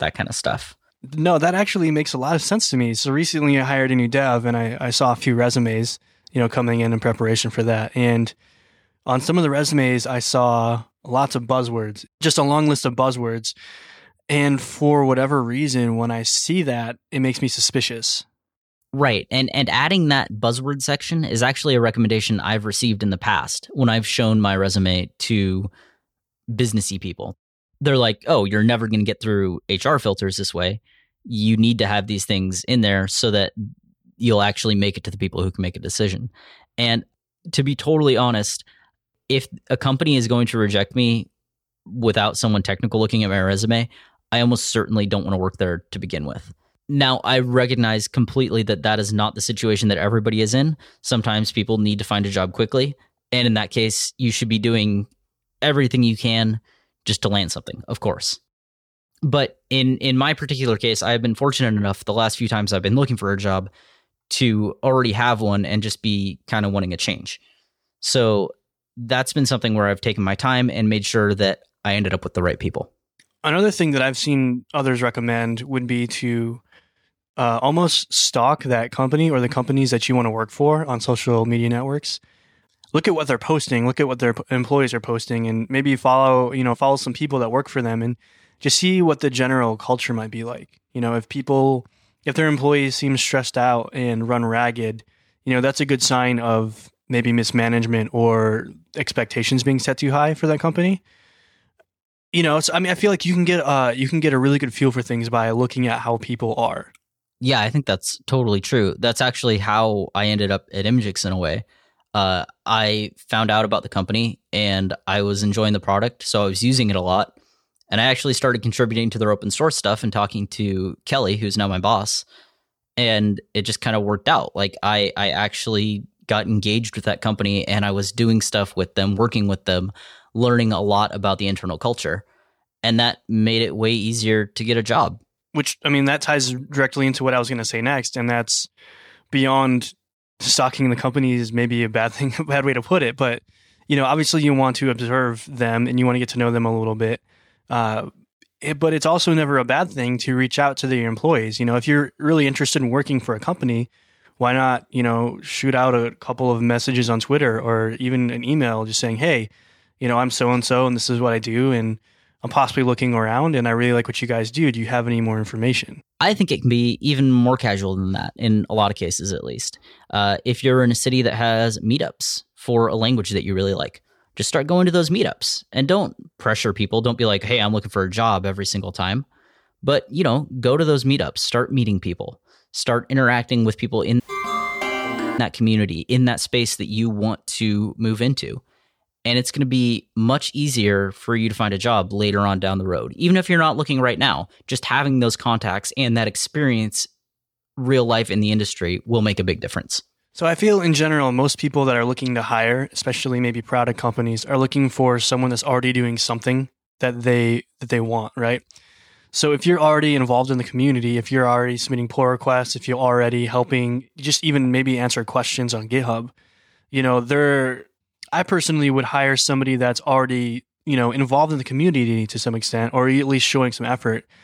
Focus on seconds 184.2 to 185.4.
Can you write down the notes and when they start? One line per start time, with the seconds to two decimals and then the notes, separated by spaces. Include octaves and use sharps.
184.29 G4 G5 C6
184.44 A3 D4 G4 C#5 C6 D#6
184.81 C4 G4 D#5 G5 B5
185.04 A#2
185.18 D#4 E4 D5 F#6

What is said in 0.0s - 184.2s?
that kind of stuff. No, that actually makes a lot of sense to me. So recently I hired a new dev and I, I saw a few resumes, you know, coming in in preparation for that. And on some of the resumes, I saw lots of buzzwords, just a long list of buzzwords. And for whatever reason, when I see that, it makes me suspicious. Right. And and adding that buzzword section is actually a recommendation I've received in the past when I've shown my resume to businessy people they're like, oh, you're never going to get through HR filters this way. You need to have these things in there so that you'll actually make it to the people who can make a decision. And to be totally honest, if a company is going to reject me without someone technical looking at my resume, I almost certainly don't want to work there to begin with. Now, I recognize completely that that is not the situation that everybody is in. Sometimes people need to find a job quickly. And in that case, you should be doing everything you can just to land something, of course. But in in my particular case, I've been fortunate enough the last few times I've been looking for a job to already have one and just be kind of wanting a change. So that's been something where I've taken my time and made sure that I ended up with the right people. Another thing that I've seen others recommend would be to uh, almost stalk that company or the companies that you want to work for on social media networks look at what they're posting, look at what their employees are posting, and maybe follow, you know, follow some people that work for them and just see what the general culture might be like. You know, if people, if their employees seem stressed out and run ragged, you know, that's a good sign of maybe mismanagement or expectations being set too high for that company. You know, so I mean, I feel like you can get uh you can get a really good feel for things by looking at how people are. Yeah, I think that's totally true. That's actually how I ended up at Imgix in a way uh, I found out about the company and I was enjoying the product, so I was using it a lot. And I actually started contributing to their open source stuff and talking to Kelly, who's now my boss. And it just kind of worked out. Like I, I actually got engaged with that company and I was doing stuff with them, working with them, learning a lot about the internal culture. And that made it way easier to get a job. Which, I mean, that ties directly into what I was going to say next. And that's beyond stalking the company is maybe a bad thing, a bad way to put it. But you know, obviously, you want to observe them and you want to get to know them a little bit. Uh, it, but it's also never a bad thing to reach out to the employees. You know, if you're really interested in working for a company, why not, you know, shoot out a couple of messages on Twitter or even an email just saying, hey, you know, I'm so and so and this is what I do. And I'm possibly looking around and I really like what you guys do. Do you have any more information? I think it can be even more casual than that in a lot of cases, at least. Uh, if you're in a city that has meetups for a language that you really like, just start going to those meetups and don't pressure people. Don't be like, hey, I'm looking for a job every single time. But, you know, go to those meetups, start meeting people, start interacting with people in